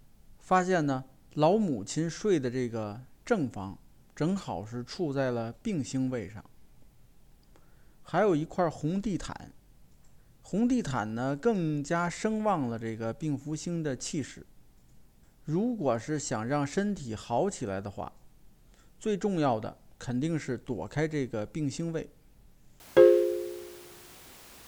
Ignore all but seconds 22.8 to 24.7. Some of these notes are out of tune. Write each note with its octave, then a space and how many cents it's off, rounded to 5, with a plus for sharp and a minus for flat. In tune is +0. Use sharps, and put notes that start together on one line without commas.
F4 +15 G#4 +0 C5 +0